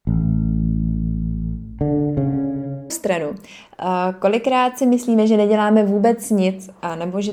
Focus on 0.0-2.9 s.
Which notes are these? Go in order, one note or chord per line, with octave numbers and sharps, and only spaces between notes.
A1
D3
C#3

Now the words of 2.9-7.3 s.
stranu, kolikrát si myslíme, že neděláme vůbec nic, nebo že